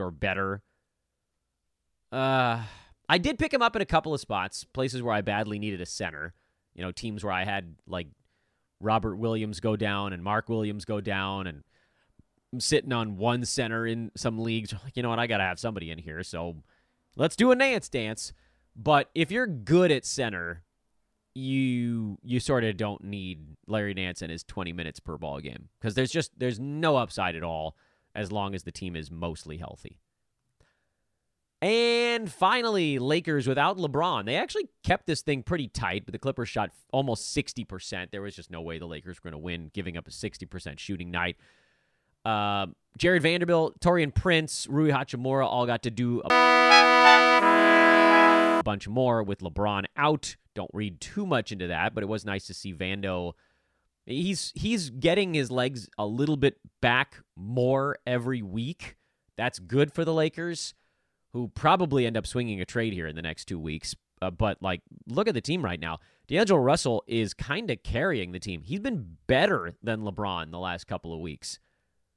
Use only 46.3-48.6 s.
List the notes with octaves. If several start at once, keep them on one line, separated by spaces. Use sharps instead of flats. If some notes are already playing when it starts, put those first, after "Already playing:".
Already playing: B3 E4
E5 G#5
F#5 A5
G#3 B3 E4
E5 G#5